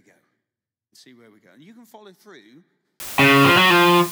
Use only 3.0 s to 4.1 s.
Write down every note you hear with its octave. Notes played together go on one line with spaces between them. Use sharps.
C#3
F3
F#3
F3